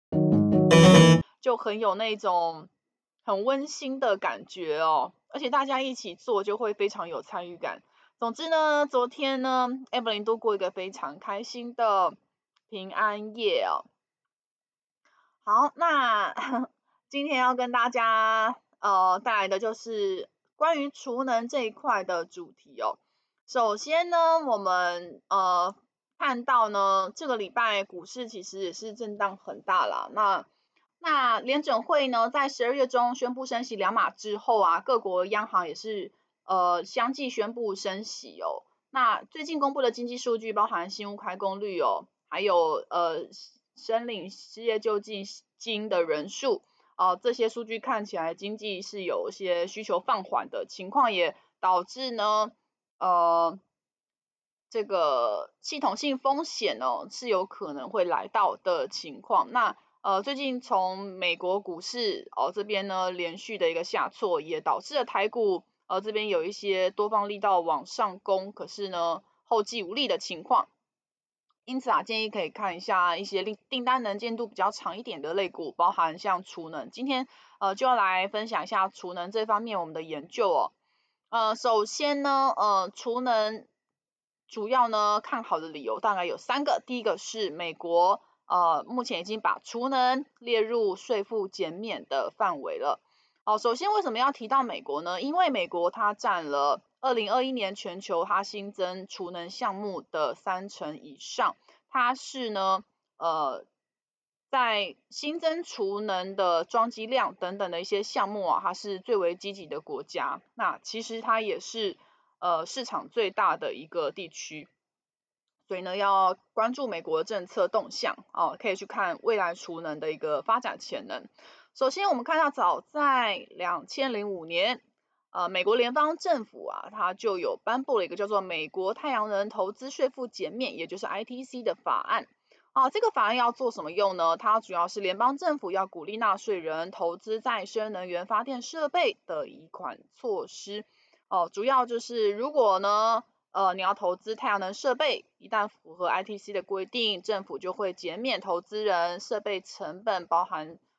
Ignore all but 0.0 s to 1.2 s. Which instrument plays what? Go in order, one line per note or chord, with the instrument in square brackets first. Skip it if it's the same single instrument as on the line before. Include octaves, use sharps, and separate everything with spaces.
[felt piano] D#3 F#3
G#2
D#3 F#3
[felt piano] F#2 [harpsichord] E3
[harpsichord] F#3
[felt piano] D#3 A#3 [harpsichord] E3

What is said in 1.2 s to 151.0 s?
就很有那种很温馨的感觉哦，而且大家一起做就会非常有参与感。总之呢，昨天呢，Evelyn 度过一个非常开心的 平安夜哦。好，那今天要跟大家呃带来的就是关于储能这一块的主题哦。首先呢，我们呃看到呢，这个礼拜股市其实也是震荡很大啦。那那联准会呢，在十二月中宣布升息两码之后啊，各国央行也是呃相继宣布升息哦。那最近公布的经济数据，包含新屋开工率哦，还有呃申领失业救济金的人数哦、这些数据看起来经济是有一些需求放缓的情况，也导致呢呃这个系统性风险哦是有可能会来到的情况。那呃，最近从美国股市哦这边呢连续的一个下挫，也导致了台股呃这边有一些多方力道往上攻，可是呢后继无力的情况。因此啊，建议可以看一下一些订订单能见度比较长一点的类股，包含像储能。今天呃就要来分享一下储能这方面我们的研究哦。呃，首先呢，呃，储能主要呢看好的理由大概有三个，第一个是美国。呃，目前已经把储能列入税负减免的范围了。哦，首先为什么要提到美国呢？因为美国它占了二零二一年全球它新增储能项目的三成以上，它是呢，呃，在新增储能的装机量等等的一些项目啊，它是最为积极的国家。那其实它也是呃市场最大的一个地区。所以呢，要关注美国政策动向哦，可以去看未来储能的一个发展潜能。首先，我们看到早在两千零五年，呃，美国联邦政府啊，它就有颁布了一个叫做《美国太阳能投资税负减免》，也就是 ITC 的法案。啊，这个法案要做什么用呢？它主要是联邦政府要鼓励纳税人投资再生能源发电设备的一款措施。哦，主要就是如果呢，呃，你要投资太阳能设备，一旦符合 ITC 的规定，政府就会减免投资人设备成本，包含